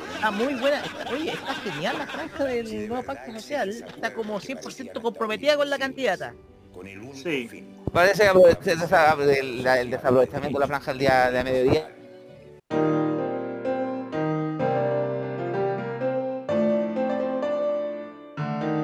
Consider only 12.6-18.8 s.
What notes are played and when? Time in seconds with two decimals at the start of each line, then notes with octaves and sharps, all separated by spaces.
12.70 A#2 D#3 G3 A#3 D#4
13.18 C4
13.65 C4
14.12 D#3 D#4
14.59 C3 G3 A#3 C4
14.75 D4
14.91 D4
15.23 D4
15.38 F3 F4
15.54 G3 G4
15.78 A#3 A#4
16.01 C4 C5
16.48 A2 F3 A3 D4 D5
16.96 C4 C5
17.10 D5
17.20 C4 C5
17.42 D4 D5
18.37 D3 A3
18.61 D#3 D#4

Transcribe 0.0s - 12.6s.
Está muy buena. oye, está genial la franja del nuevo pacto social. Está como 100% comprometida con la candidata. Sí. Parece que el, el desaprovechamiento de la franja el día de mediodía.